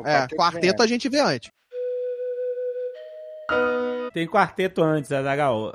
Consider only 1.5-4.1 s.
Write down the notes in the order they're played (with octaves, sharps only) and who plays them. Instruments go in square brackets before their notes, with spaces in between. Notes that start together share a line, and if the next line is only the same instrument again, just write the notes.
[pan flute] B4
D#5
[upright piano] B3 D#4 F6